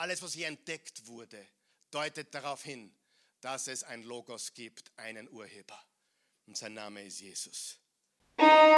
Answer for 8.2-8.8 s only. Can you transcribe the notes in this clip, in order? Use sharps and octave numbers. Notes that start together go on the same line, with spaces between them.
D#4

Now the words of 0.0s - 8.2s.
alles, was je entdeckt wurde, deutet darauf hin, dass es ein Logos gibt, einen Urheber. Und sein Name ist Jesus.